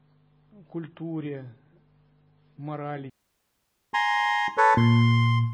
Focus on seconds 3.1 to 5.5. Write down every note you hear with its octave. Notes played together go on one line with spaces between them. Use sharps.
G#5 A#5 C6
A4 B4 C#5
A#2 C6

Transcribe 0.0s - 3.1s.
культуре, морали